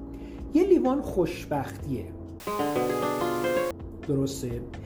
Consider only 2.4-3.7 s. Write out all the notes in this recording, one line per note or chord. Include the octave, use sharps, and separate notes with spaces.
G#3
D3
B2
G#4
D4
F4
C5
C#5